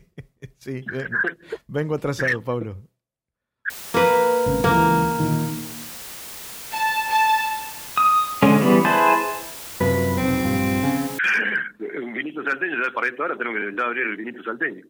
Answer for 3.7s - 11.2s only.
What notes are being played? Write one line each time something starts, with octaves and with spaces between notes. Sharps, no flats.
A#3 B4
G#1 C#3
C#2 E3 A#3
A#2 D#3
A5
A5
D#6
D3 G#3 C#4
E3 G3 B3
E4 G#4 B4 C5 A5
F#2 C3 F3 B4
F1 B1 C4
A#1 G2 F3
C#3